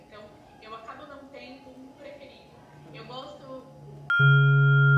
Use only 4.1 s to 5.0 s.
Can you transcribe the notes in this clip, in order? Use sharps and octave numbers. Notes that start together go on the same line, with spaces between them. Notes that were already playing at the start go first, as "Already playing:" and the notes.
Already playing: F6
C#3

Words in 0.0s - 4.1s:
Então, eu acabo não tendo um preferido. Eu gosto